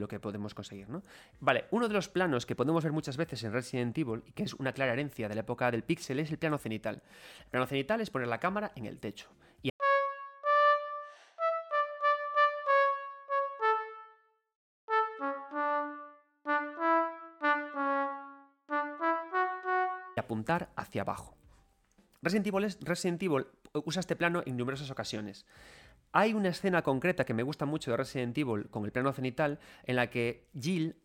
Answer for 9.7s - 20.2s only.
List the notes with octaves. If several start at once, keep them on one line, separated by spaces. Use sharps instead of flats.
C#5
D5
E5
D5
D5
D5
C#5
C#5
A4
A4
C#4
D4
D4
E4
D4
C#4
D4
E4
F#4
F#4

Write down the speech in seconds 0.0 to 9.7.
lo que podemos conseguir, ¿no? Vale, uno de los planos que podemos ver muchas veces en Resident Evil y que es una clara herencia de la época del pixel es el plano cenital. El plano cenital es poner la cámara en el techo y